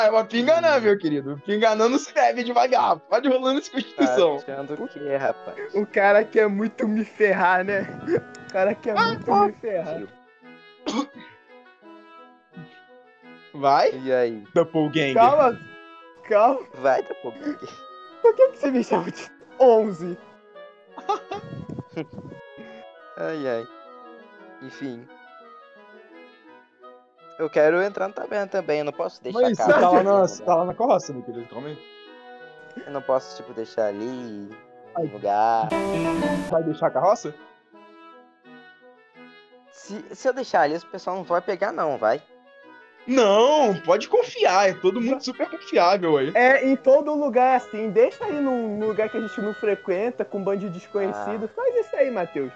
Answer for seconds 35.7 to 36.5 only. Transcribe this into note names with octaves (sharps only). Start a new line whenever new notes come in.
G3 E4
E3
E4
F#2
D4